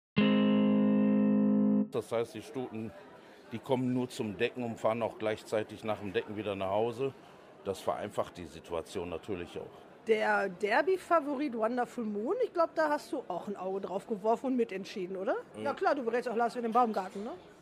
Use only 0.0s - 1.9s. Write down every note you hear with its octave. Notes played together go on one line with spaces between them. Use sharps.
G#3 C4